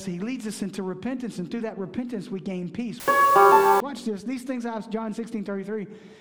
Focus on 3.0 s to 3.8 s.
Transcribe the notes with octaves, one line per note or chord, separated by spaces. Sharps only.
C#5
G3
A5